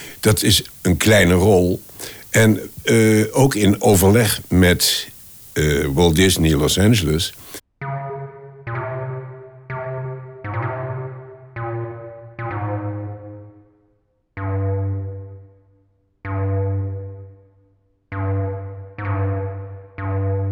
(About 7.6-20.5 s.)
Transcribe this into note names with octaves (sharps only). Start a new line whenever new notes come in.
C#3
A#2
C3
C3
G#2
A#2
C3
A#2
A#2
G#2
G2
G2
G2
G#2
G2
G2